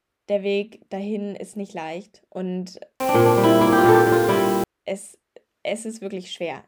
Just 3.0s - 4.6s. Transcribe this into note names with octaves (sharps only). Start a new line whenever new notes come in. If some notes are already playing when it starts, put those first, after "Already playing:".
Already playing: C4
D4
A#2
D4
G3
E4
A#3 E4
G4
F4
A#2 A4
G4
A#2
F4
G3 E4